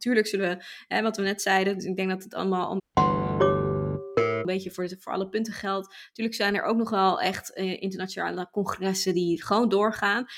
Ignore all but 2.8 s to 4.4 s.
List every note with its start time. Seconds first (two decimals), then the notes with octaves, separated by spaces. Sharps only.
2.97 G1 D2 E3 F#5 C6
3.40 G4 C#5 D6
4.17 A2 A#4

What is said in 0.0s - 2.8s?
Tuurlijk zullen we, hè, wat we net zeiden, dus ik denk dat het allemaal een